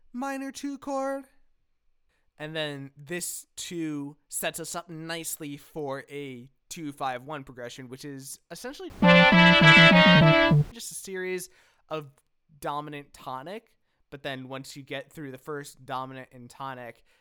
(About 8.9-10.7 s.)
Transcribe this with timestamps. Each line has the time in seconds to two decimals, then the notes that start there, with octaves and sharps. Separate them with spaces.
9.02 F3 C4 D4
9.32 F3 D4 E4
9.61 D#3 D4 E4
9.77 E3
9.91 F3 C#4 D#4
10.06 F3
10.15 D3
10.21 D#3 D4 E4
10.51 D3